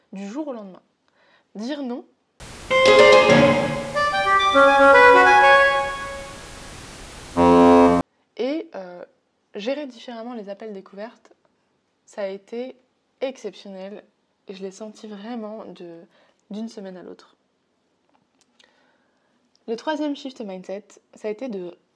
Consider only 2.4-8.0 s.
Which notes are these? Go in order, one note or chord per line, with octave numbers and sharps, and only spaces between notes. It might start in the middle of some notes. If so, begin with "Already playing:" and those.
C5
C#4 G#4
D5 A#5
D2 G#5
D3 A#3 C#5
D5
G5
G4
D6
C#4
G#5
C#4
B4
F#4
G#5
C#5
F2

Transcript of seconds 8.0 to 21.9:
et euh, gérer différemment les appels découvertes, ça a été exceptionnel et je l'ai senti vraiment d'une semaine à l'autre. Le troisième shift mindset, ça a été de